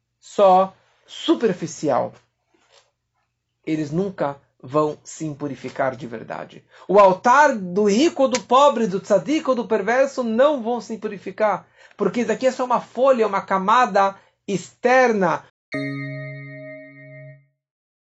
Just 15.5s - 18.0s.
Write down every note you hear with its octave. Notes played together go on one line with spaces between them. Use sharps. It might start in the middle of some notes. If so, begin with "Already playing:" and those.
C#3 D#5 A#6 C7 C#7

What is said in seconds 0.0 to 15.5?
só superficial. Eles nunca vão se impurificar de verdade. O altar do rico, do pobre, do tzadik ou do perverso não vão se impurificar, porque isso aqui é só uma folha, uma camada externa,